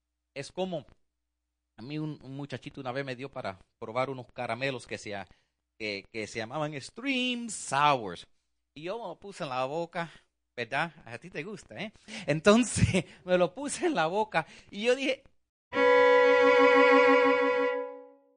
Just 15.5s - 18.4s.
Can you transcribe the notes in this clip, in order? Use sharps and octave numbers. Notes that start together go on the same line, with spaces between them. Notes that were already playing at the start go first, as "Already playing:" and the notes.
C#4 B4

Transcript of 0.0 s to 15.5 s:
Es como a mí un, muchachito una vez me dio para probar unos caramelos que se, que, se llamaban Extreme Sours. Y yo me lo puse en la boca, ¿verdad? A ti te gusta, ¿eh? Entonces me lo puse en la boca y yo dije,